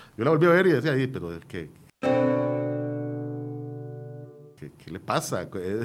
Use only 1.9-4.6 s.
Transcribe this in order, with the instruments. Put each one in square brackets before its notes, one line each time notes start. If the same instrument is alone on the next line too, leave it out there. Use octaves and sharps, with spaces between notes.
[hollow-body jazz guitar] B2 D3 C4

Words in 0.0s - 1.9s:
Yo la volví a ver y decía, pero ¿qué,